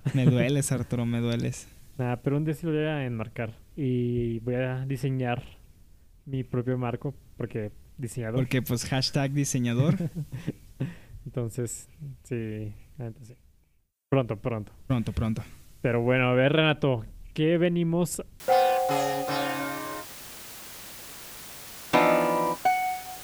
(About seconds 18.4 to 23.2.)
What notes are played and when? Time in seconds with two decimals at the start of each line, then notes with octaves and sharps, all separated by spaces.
18.48 A#2 B3 C5 F#5 G5
18.89 C#3 G#4
19.27 A#2 C#3 D#4
21.93 E3 F3 B3 D4 D#4 B4
22.65 F#5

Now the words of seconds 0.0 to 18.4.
Me dueles, Arturo, me dueles. Nada, pero un día sí lo voy a enmarcar. Y voy a diseñar mi propio marco. Porque diseñador. Porque pues hashtag diseñador. Entonces, sí. sí. Pronto, pronto. Pronto, pronto. Pero bueno, a ver, Renato. ¿Qué venimos